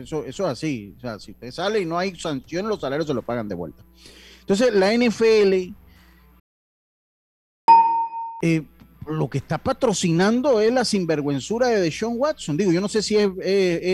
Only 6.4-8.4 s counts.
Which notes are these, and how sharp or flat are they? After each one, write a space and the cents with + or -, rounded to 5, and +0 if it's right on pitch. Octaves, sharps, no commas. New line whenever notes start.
A#5 -30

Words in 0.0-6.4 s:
eso, eso es así. O sea, si usted sale y no hay sanción, los salarios se los pagan de vuelta. Entonces, la NFL